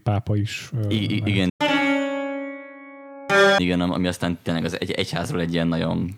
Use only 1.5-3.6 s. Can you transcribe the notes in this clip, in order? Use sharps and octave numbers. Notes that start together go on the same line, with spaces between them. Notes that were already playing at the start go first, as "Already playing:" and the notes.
D4
C#4
G3